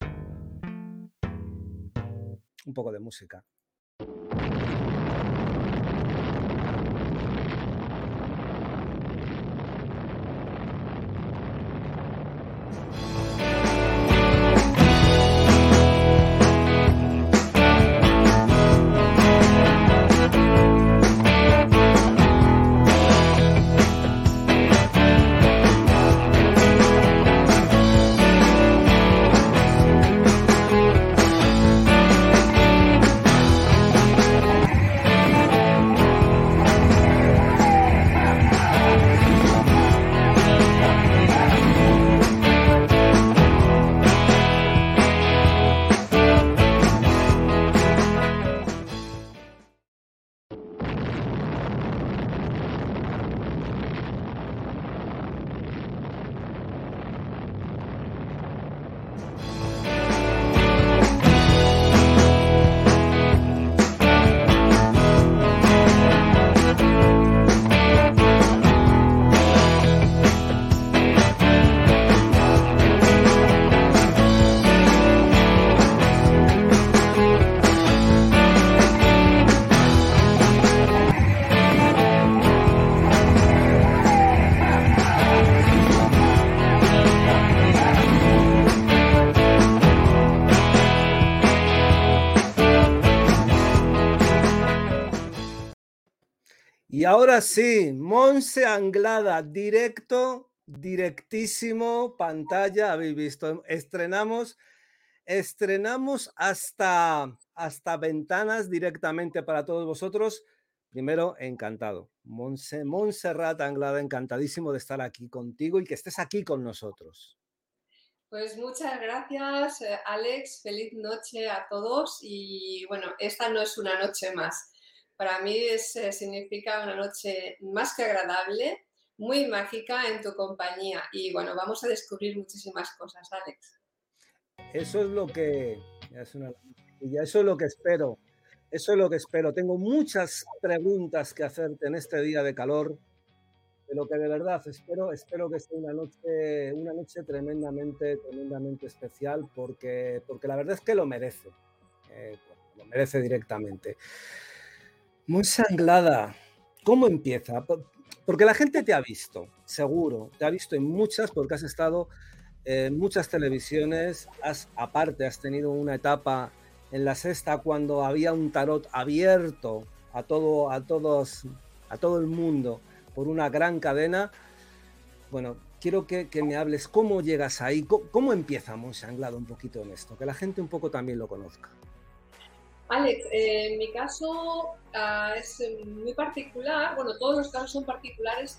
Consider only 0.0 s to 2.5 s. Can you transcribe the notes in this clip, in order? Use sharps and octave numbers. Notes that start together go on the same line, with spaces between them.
G1 D#2 D3
F3 A3
E2 G2 A#3
G2 A#2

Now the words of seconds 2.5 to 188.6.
un poco de música. Ahora sí, Monse Anglada, directo, directísimo, pantalla, habéis visto, estrenamos, estrenamos hasta, hasta ventanas directamente para todos vosotros. Primero, encantado. Monse, Montserrat Anglada, encantadísimo de estar aquí contigo y que estés aquí con nosotros. Pues muchas gracias, eh, Alex. Feliz noche a todos. Y bueno, esta no es una noche más para mí eh, significa una noche más que agradable, muy mágica en tu compañía. Y bueno, vamos a descubrir muchísimas cosas, Alex. Eso es lo que, es eso es lo que espero. Eso es lo que espero. Tengo muchas preguntas que hacerte en este día de calor, de lo que de verdad espero, espero que sea una noche, una noche tremendamente, tremendamente especial, porque, porque la verdad es que lo merece. Eh, lo merece directamente. Muy sanglada. ¿Cómo empieza? Porque la gente te ha visto, seguro, te ha visto en muchas, porque has estado en muchas televisiones, has, aparte has tenido una etapa en la sexta cuando había un tarot abierto a todo, a todos, a todo el mundo por una gran cadena. bueno, quiero que, me hables cómo llegas ahí, cómo, empezamos empieza un poquito en esto, que la gente un poco también lo conozca. Alex, eh, en mi caso ah, es muy particular, bueno, todos los casos son particulares,